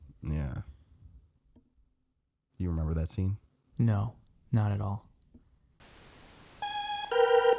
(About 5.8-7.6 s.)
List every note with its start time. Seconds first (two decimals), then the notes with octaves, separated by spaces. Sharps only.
6.62 G#5
7.11 A#4 B4 G5 F6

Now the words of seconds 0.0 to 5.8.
yeah. You remember that scene? No, not at all.